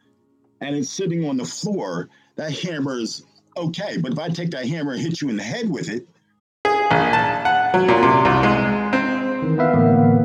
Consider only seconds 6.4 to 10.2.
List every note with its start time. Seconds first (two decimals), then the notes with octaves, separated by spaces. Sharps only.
6.65 G#4
6.91 A#1
7.13 A5
7.45 F#5
7.74 F#3
7.88 A#2
8.03 C3
8.25 C2
8.43 G#3
8.93 C4
9.42 D#3 E3
9.58 B3 B4 E5 F5
9.74 A2 D3 E3 A#3 B3